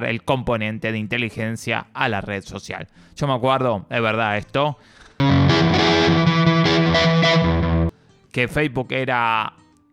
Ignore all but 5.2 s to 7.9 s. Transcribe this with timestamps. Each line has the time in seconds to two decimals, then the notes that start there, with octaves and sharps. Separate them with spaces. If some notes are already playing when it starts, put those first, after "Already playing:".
Already playing: C#3
5.30 F#2
5.49 E3 E4 G#4
5.69 F#2 F#4
5.78 E4 G#4
5.89 E3
6.07 E3
6.27 E3
6.46 E3
6.65 E3 E4 G#4
6.86 E2
6.94 B4 E5
7.04 E3
7.23 E3 B4 E5
7.44 E2
7.63 E2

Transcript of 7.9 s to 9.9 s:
que Facebook era,